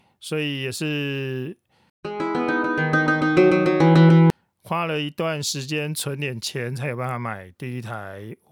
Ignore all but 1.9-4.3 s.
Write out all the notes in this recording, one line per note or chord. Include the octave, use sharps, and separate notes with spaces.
G#3
E4
B3
D#4
D#4
D#3
D#4
D#4
D#4
F#3
F#3
F#3
E3
E3
E3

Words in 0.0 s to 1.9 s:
所以也是